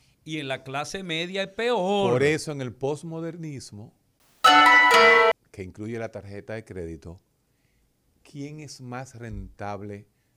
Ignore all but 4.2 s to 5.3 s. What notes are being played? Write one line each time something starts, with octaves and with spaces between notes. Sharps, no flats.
D4 F#5 E6
B5
A3 A#4